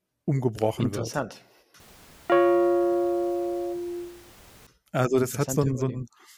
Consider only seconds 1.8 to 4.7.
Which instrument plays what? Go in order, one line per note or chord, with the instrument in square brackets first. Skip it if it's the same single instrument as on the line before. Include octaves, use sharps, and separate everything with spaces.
[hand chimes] F4 [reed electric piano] C#5 F5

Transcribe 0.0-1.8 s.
umgebrochen Interessant. wird.